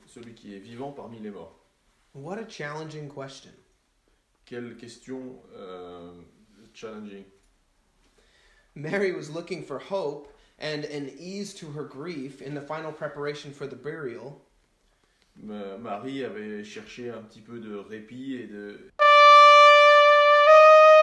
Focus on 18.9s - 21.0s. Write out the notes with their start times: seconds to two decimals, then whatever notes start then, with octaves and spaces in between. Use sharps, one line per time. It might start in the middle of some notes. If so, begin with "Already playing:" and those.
19.01 D5
20.47 D#5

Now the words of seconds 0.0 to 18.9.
celui qui est vivant parmi les morts? What a challenging question. Quelle question euh, challenging? Mary was looking for hope and an ease to her grief in the final preparation for the burial. Ma- Marie avait cherché un petit peu de répit et de,